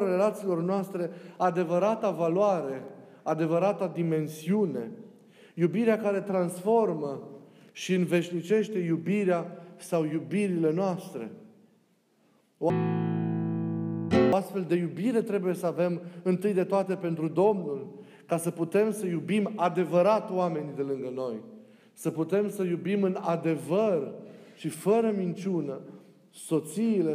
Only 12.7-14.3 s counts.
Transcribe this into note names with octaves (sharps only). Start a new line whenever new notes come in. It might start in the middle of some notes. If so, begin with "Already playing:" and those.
Already playing: A2 E3 B3 F#4
B2 A3 C4 F#4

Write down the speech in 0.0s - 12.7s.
relațiilor noastre adevărata valoare, adevărata dimensiune. Iubirea care transformă și înveșnicește iubirea sau iubirile noastre. O